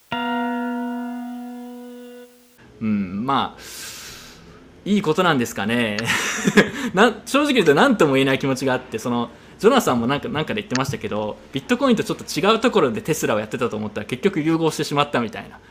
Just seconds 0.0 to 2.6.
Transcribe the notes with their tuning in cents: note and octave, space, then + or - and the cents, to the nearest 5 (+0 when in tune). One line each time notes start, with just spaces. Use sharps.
B3 -15 F5 +0 A#5 +15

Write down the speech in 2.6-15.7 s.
うん、まあいいことなんですかね。な正直言うと何とも言えない気持ちがあってそのジョナサンもなんかなんかで言ってましたけどビットコインとちょっと違うところでテスラをやってたと思ったら結局融合してしまったみたいな。